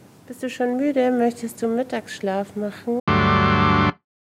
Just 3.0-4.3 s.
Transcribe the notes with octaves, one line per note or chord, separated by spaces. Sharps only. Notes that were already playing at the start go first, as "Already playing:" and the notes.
D2 G2 F#3 A3 C6 D6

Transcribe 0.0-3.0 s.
Bist du schon müde? Möchtest du Mittagsschlaf machen?